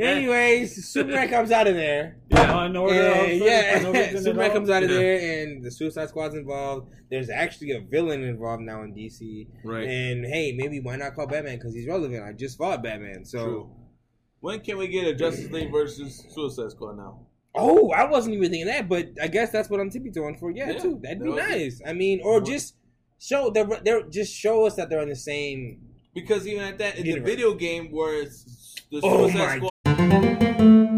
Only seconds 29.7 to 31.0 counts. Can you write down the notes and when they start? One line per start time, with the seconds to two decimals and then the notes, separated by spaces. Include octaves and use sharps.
29.86 D3
29.98 F3
30.10 G3
30.23 A#3
30.41 A#3
30.59 A3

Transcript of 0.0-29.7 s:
Anyways, Superman comes out of there. Oh, in order, all of And, sudden, yeah, for no Superman comes out of Yeah. there, and the Suicide Squad's involved. There's actually a villain involved now in DC. Right. And hey, maybe why not call Batman because he's relevant? I just fought Batman, so. True. When can we get a Justice League versus Suicide Squad now? Oh, I wasn't even thinking that, but I guess that's what I'm tippy toeing for. Yeah, Yeah, too. That'd be that was nice. I mean, or just show they're, they're just show us that they're on the same. Because even at that, in the video game where it's the Oh Suicide my Squad